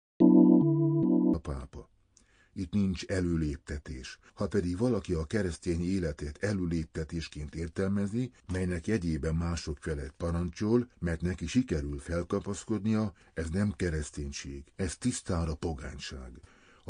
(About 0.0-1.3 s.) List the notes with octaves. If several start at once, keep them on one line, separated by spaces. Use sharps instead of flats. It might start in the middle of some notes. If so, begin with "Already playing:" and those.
F#3 B3 D4 E4
D3
F#3 B3 D4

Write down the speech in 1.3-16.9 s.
a pápa. Itt nincs előléptetés. Ha pedig valaki a keresztény életét előléptetésként értelmezi, melynek jegyében mások felett parancsol, mert neki sikerül felkapaszkodnia, ez nem kereszténység, ez tisztára pogányság.